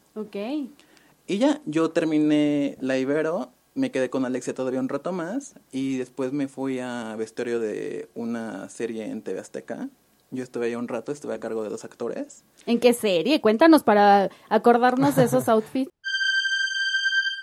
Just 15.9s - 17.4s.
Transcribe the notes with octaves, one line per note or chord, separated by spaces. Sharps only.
G6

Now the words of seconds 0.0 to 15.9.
Ok. Y ya, yo terminé la Ibero, me quedé con Alexia todavía un rato más y después me fui a vestuario de una serie en TV Azteca. Yo estuve ahí un rato, estuve a cargo de dos actores. ¿En qué serie? Cuéntanos para acordarnos de esos outfits.